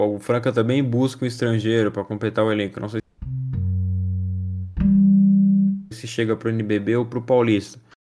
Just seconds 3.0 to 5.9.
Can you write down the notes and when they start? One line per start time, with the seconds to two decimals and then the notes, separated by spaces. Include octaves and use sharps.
3.22 C3
3.53 F#2
4.77 E3 G3